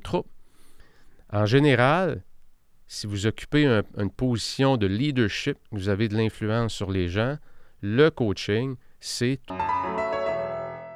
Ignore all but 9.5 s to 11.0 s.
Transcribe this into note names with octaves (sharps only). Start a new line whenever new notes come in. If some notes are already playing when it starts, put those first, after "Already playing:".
Already playing: F#2
A5
B5
F#3 A3
E5
C#5
E1 E5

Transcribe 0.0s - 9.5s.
troupes. En général, si vous occupez une position de leadership, vous avez de l'influence sur les gens, le coaching, c'est